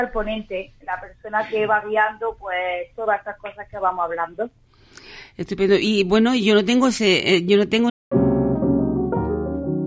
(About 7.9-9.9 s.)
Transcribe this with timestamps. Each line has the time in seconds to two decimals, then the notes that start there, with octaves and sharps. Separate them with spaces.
8.11 C#2 C3 F#3 A#3 C#4
8.55 D#4
8.62 C#2 C3 F#3 A#3 C#4
8.79 D#4
8.96 F#4
9.12 D#2 D#3 F#3 A#4
9.29 G#4
9.46 C#4
9.63 D#3 F#3 C#4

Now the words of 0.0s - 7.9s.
el ponente, la persona que va guiando pues todas estas cosas que vamos hablando. Estupendo. Y bueno, yo no tengo ese, eh, yo no tengo